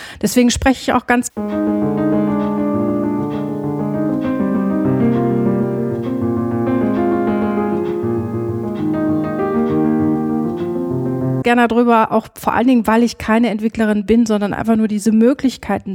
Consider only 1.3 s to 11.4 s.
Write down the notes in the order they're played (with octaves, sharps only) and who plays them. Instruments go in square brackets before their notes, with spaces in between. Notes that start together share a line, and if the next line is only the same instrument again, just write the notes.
[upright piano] G#3
D#4
G#3
D3
D#4
G#3
D4
D4
D4
A#2
D4
D4
D3
G#3
G#3
D3
G#3
D#4
C4
C4
G3
G3
D#4
C3
A#3
F4
G3
G3
G3
A#3
A#2
C4
A#2
A#2
A#2
C4
G#3
F4
F4
G#3
G#3
G#4
F3
F3
A#2
A#2
A#2
A#2
G#3
D#3
D#4
D#3
D#4
G4
A#3
D#3
A#3
D#3
D#3
A#3
F3
F3
C4
C3
C4
C3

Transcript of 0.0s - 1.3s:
deswegen spreche ich auch ganz